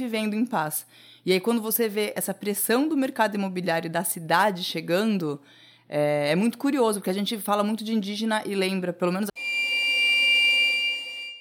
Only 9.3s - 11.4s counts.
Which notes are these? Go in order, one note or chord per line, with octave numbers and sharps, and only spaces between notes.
D7 F7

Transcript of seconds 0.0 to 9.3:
vivendo em paz. E aí, quando você vê essa pressão do mercado imobiliário da cidade chegando, é, é, muito curioso, porque a gente fala muito de indígena e lembra, pelo menos